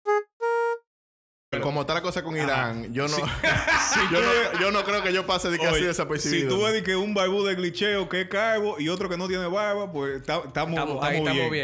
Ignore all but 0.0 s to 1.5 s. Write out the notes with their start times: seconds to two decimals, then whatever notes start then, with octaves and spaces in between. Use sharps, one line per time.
0.07 G#4
0.42 A#4